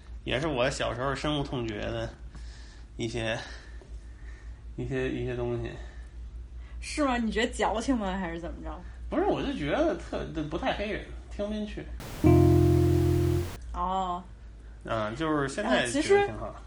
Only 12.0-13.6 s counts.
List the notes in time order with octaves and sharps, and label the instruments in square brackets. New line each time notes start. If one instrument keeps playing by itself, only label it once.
[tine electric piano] F2 F4 [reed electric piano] C3 D#4